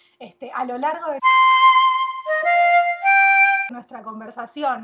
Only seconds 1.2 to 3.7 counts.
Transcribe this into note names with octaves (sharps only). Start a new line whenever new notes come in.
C6
D#5
F5
G5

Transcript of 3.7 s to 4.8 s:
nuestra conversación,